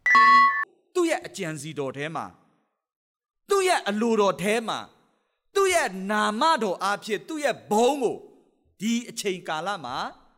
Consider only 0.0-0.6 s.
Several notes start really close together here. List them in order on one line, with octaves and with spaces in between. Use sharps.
B6 A6 C#6